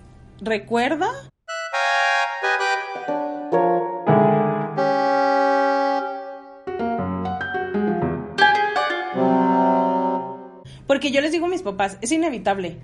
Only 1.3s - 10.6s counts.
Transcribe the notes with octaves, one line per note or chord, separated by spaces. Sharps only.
E5 F#6
C#5 F5 G5 G#5 A#5
G4 B4 D#5 G#5
G4 B4 G5 D6 F#6
F#5
D4 C#5
F3 A#4 C#5
D3 D#3 G#3 E4 G#4
C#4 G4
F#4
A#3
F#2
F#5
G6
F#4
G#3
F3
E2
G4 G#5
G#4
D5 F#5
F4
C3 F#3 G3 C4